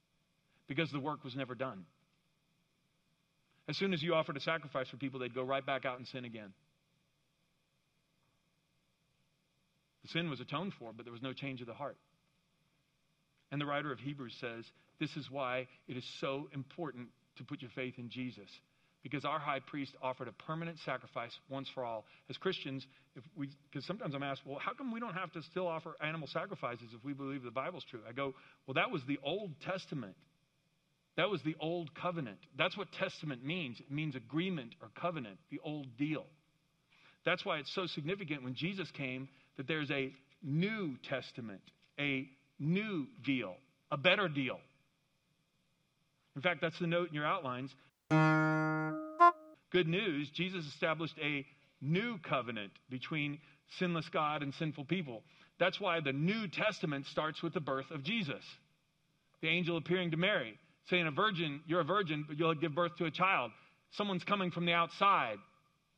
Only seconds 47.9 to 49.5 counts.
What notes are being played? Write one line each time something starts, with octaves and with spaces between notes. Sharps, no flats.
D#3
F4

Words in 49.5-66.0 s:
Good news Jesus established a new covenant between sinless God and sinful people. That's why the New Testament starts with the birth of Jesus. The angel appearing to Mary, saying, A virgin, you're a virgin, but you'll give birth to a child. Someone's coming from the outside